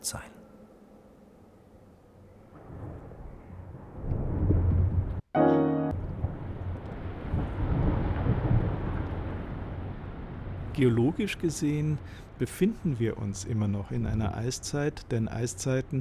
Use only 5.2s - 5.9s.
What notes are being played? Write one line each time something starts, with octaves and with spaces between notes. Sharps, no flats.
F2 D#3 A#3 C#4 D#5 F#5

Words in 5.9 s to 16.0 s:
Geologisch gesehen befinden wir uns immer noch in einer Eiszeit, denn Eiszeiten